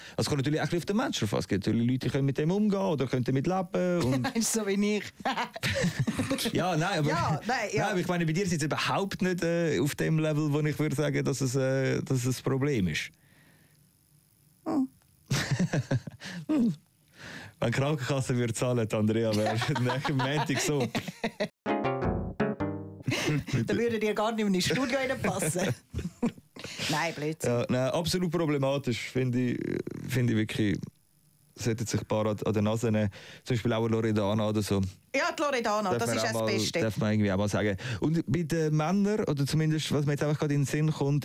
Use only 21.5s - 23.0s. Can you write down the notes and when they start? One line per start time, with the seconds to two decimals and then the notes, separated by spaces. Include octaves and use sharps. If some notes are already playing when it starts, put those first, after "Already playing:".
21.66 G#3 A3 C#4 D#4 F4 G#4
21.84 C3 F4 G4 C#5 F5
22.02 G1 E2 A2 F3 F#3
22.40 C#3 F#3 G#3 A3
22.60 G2 D#3 D4